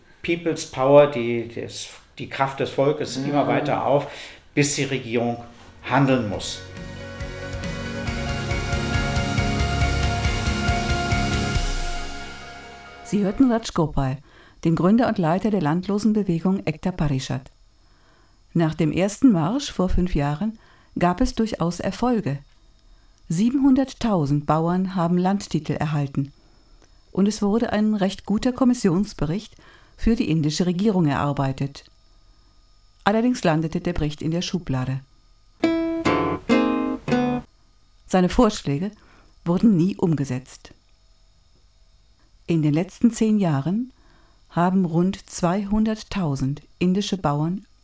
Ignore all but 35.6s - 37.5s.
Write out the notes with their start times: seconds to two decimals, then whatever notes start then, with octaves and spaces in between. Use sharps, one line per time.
35.64 E4
36.05 F#2 D3 E3 F3 G#3
36.49 A#3 C4 D#4 G#4
37.08 D2 B3